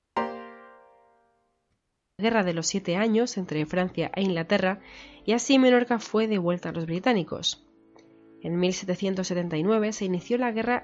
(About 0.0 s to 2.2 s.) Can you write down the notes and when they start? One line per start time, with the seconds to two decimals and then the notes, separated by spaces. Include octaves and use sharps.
0.16 A#3 G4 C5 D5 A#5 C6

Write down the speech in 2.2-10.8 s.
Guerra de los Siete Años entre Francia e Inglaterra, y así Menorca fue devuelta a los británicos. En 1779 se inició la guerra